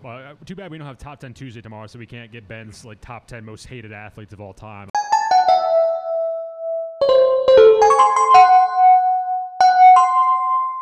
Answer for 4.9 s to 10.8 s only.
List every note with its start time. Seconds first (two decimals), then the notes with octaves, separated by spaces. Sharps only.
4.95 G#5
5.12 A5
5.31 F#5
5.48 E5
7.01 C#5
7.09 C5
7.48 C5
7.57 A4
7.82 G#5
7.90 C#6
7.99 C6
8.16 C6
8.34 F#5
9.61 F#5
9.96 C6